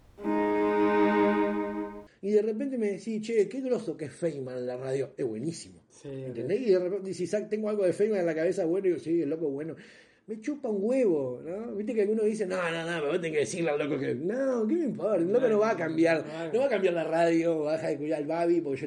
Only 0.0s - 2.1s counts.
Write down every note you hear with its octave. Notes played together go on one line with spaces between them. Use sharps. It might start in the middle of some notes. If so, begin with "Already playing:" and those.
G#3 D#4